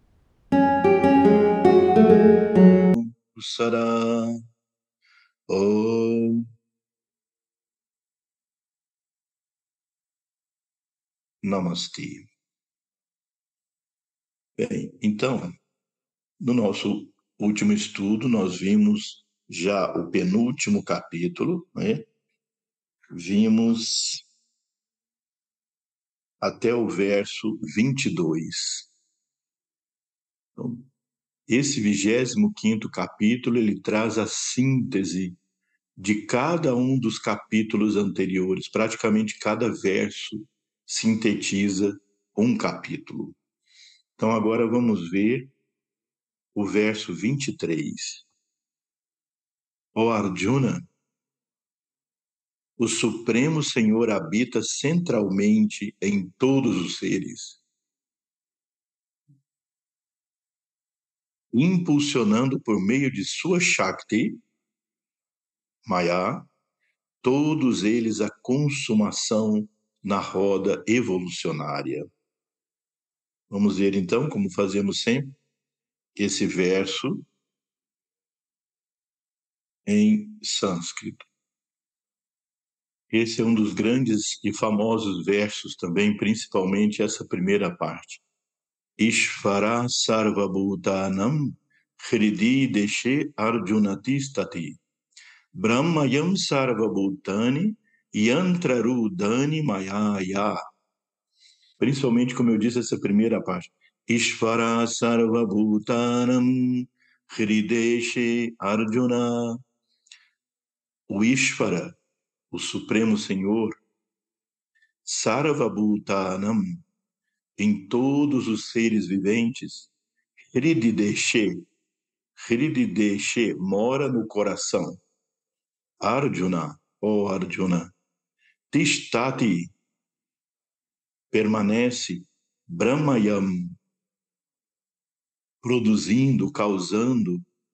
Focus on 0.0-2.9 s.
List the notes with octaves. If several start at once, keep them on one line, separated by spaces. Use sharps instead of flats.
C#4
G4
C#4
G#3
F#4
A3
G#3
F#3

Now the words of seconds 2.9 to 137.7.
सदा ॐ Namastê. Bem, então, no nosso último estudo, nós vimos já o penúltimo capítulo, né? Vimos até o verso 22. Então, esse 25 capítulo, ele traz a síntese de cada um dos capítulos anteriores, praticamente cada verso sintetiza um capítulo. Então agora vamos ver o verso 23. Ó Arjuna, o Supremo Senhor habita centralmente em todos os seres, impulsionando por meio de sua Shakti, Maya, todos eles a consumação na roda evolucionária. Vamos ver então, como fazemos sempre, esse verso em sânscrito. Esse é um dos grandes e famosos versos também, principalmente essa primeira parte. Ishvara sarvabhutanam hridi deshe arjunatistati brahmayam sarvabhutani Yantrarudani Mayaya. Principalmente, como eu disse, essa primeira parte. Ishvara Sarvabhutanam Hrideshe Arjuna, o Ishvara, o Supremo Senhor, Sarvabhutanam, em todos os seres viventes, Hrideshe, Hrideshe mora no coração. Arjuna, ó oh Arjuna, Tishtati, permanece, Brahmayam, produzindo, causando,